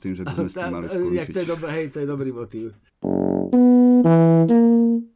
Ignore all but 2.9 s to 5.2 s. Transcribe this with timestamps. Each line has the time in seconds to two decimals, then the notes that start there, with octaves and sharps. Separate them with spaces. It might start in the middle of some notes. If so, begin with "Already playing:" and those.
3.03 F#1
3.53 B3
4.05 E3
4.50 A#3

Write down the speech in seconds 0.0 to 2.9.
tým, že by sme s tým mali skončiť. to je dobré, hej, to je dobrý motív.